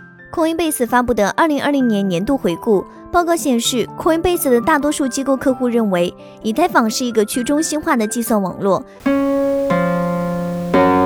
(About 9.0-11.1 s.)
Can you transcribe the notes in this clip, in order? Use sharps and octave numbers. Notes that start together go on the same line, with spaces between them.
C#4
F3
F#2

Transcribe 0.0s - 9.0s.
Coinbase 发布的2020年年度回顾报告显示，Coinbase 的大多数机构客户认为，以太坊是一个去中心化的计算网络，